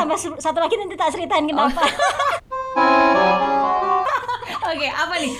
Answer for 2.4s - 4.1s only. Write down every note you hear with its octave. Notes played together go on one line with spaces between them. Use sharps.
C5
C4 C#4 E4 G#5
F#3 G3 D5 G#5
C#4 G#4
G#3 F#4
F#4 G4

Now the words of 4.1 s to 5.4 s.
Oke, apa nih?